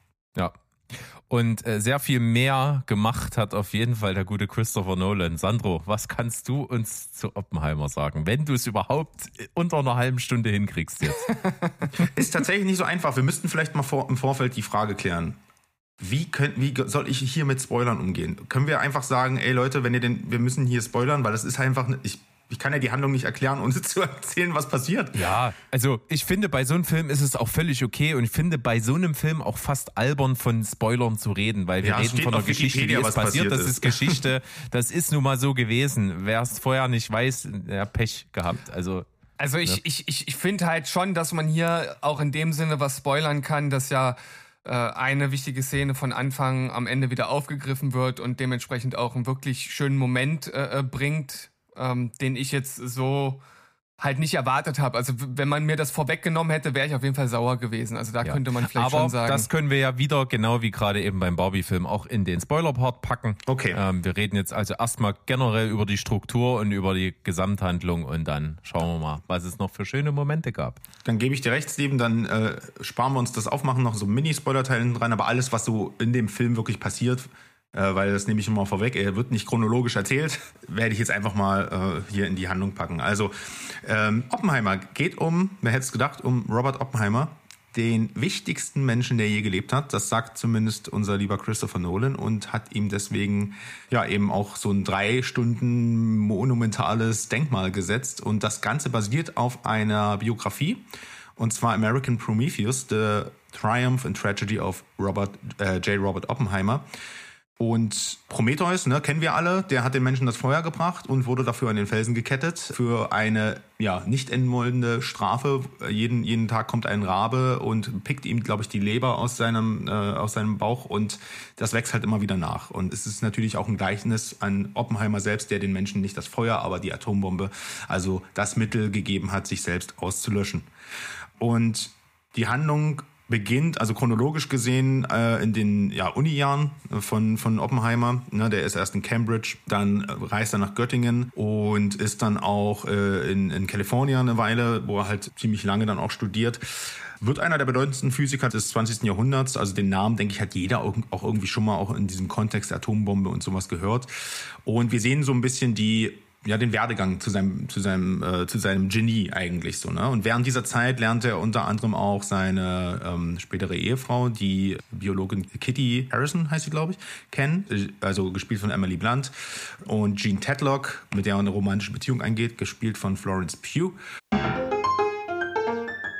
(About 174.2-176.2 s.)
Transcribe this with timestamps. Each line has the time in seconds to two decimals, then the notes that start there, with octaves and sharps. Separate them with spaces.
174.32 C#2
174.44 F1
174.55 C4
174.71 G#4
174.84 C6
174.99 G#4
175.28 F4
175.41 G6
175.56 A4
175.67 A#3
175.88 A6
176.04 G#6